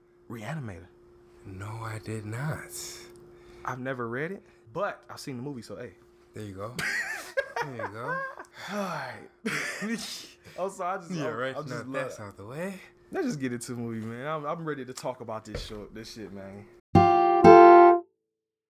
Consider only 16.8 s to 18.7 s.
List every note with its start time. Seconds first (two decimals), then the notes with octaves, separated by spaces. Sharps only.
16.95 F4 G4
17.44 F4 G4 A4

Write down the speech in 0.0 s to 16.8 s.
Reanimator. No, I did not. I've never read it, but I've seen the movie, so hey. There you go. there you go. Alright. also, I just, Yeah, right. I just Now that's out the way. Let's just get into the movie, man. I'm, I'm ready to talk about this short, this shit, man.